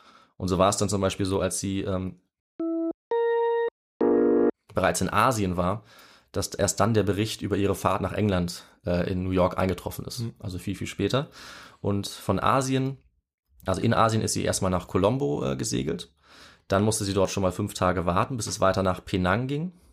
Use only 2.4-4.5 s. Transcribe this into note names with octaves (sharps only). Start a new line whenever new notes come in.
E4
A#4 A#5
B3 D4 F4 G#4 A#4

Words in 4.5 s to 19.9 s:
bereits in Asien war, dass erst dann der Bericht über ihre Fahrt nach England äh, in New York eingetroffen ist. Also viel, viel später. Und von Asien, also in Asien ist sie erstmal nach Colombo äh, gesegelt. Dann musste sie dort schon mal fünf Tage warten, bis es weiter nach Penang ging.